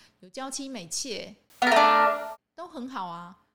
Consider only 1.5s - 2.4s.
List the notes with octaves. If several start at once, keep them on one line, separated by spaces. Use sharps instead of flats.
A3 B3 D4 A#4